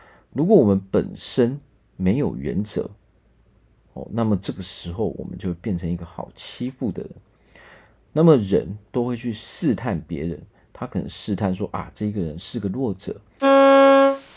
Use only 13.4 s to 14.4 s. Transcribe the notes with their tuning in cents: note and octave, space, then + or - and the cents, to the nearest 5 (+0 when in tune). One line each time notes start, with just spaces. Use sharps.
C#4 -25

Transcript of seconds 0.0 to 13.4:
如果我们本身没有原则，哦，那么这个时候我们就变成一个好欺负的人。那么人都会去试探别人，他可能试探说啊，这个人是个弱者，